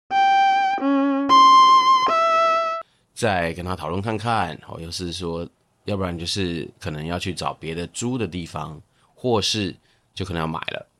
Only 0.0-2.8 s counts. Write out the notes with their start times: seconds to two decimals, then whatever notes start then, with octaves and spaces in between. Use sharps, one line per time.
0.12 G5
0.81 C#4
1.30 C6
2.09 E5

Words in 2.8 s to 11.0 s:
再跟他讨论看看，好，又是说，要不然就是可能要去找别的租的地方，或是就可能要买了。